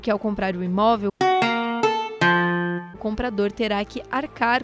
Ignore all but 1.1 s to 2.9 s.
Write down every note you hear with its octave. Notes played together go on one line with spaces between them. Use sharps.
F#4
A#3
A4
F3